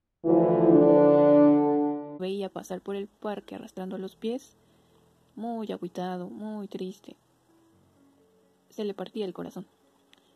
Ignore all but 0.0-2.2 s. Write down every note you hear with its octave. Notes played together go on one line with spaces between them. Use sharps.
D2 D3 E3 F3 E4
D3 D4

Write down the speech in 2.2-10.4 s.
veía pasar por el parque arrastrando los pies, muy agüitado, muy triste, se le partía el corazón.